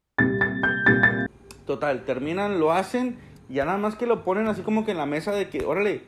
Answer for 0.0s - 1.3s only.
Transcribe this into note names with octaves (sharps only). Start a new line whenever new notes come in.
C2 A#2 G3 A6
A6
G6
C2 A#2 G3 A6
A6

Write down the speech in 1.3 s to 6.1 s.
Total, terminan, lo hacen ya nada más que lo ponen así como que en la mesa de que, órale,